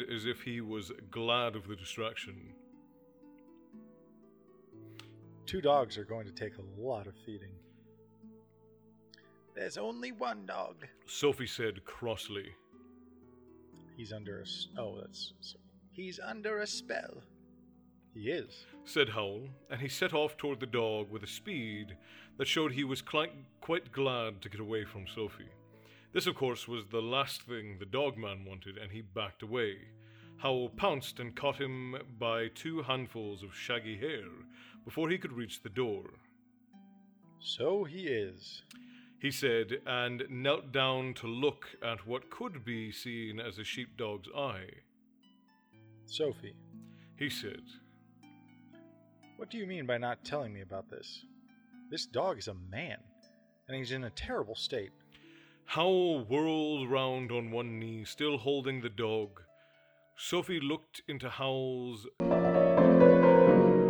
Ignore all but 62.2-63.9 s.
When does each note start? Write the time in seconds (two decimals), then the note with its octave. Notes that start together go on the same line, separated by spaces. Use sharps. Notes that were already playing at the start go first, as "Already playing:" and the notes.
Already playing: F3 A#3 C#4
62.31 D5 E5
62.45 E5
62.54 C#5 D#5
62.77 F3 A3 C4 C5 D5
63.00 B4 C#5
63.23 A#4 C5
63.46 C#3 F#3 A#3 D#4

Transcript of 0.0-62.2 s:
as if he was glad of the distraction. Two dogs are going to take a lot of feeding. There's only one dog. Sophie said crossly. He's under a. s- Oh, that's. He's under a spell. He is. said Howl, and he set off toward the dog with a speed that showed he was quite, quite glad to get away from Sophie. This, of course, was the last thing the dogman wanted, and he backed away. Howl pounced and caught him by two handfuls of shaggy hair before he could reach the door. So he is. He said, and knelt down to look at what could be seen as a sheepdog's eye. Sophie, He said, what do you mean by not telling me about this? This dog is a man, and he's in a terrible state. Howl whirled round on one knee, still holding the dog. Sophie looked into Howl's